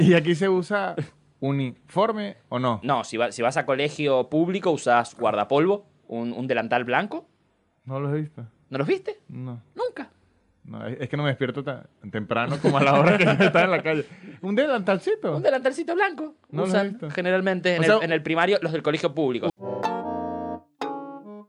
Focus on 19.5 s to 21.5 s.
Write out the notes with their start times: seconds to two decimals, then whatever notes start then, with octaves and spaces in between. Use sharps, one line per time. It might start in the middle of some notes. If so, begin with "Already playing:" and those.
19.59 G#2 B2 G3
19.83 D3 F#3 A#3 A4 A#4 A5
20.02 F2 A#3 D#4
20.81 D3 E3 C#4 G#4
21.23 G#3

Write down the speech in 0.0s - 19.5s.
¿Y aquí se usa uniforme o no? No, si, va- si vas a colegio público usás guardapolvo, un, un delantal blanco. No los he visto. ¿No los viste? No. Nunca. no, es que no me despierto tan temprano como a la hora que está en la calle. ¿Un delantalcito? Un delantalcito blanco. No lo he usan visto. generalmente en, O sea, el, en el primario los del colegio público.